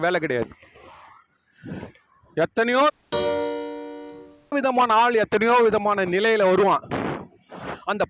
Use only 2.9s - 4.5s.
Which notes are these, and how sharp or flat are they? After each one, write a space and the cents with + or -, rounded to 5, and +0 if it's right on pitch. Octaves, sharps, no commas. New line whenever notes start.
D4 +0 F#4 +0 A#4 +20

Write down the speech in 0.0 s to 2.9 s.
வேலை கிடையாது. எத்தனையோ